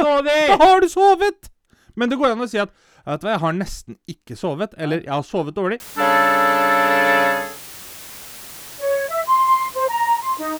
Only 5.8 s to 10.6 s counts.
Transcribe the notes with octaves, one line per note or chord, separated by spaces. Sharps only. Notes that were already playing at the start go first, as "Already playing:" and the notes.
C#3 G3 D4 G#4 A4
C#5
E5
C6
C5
A#5
C6
D#4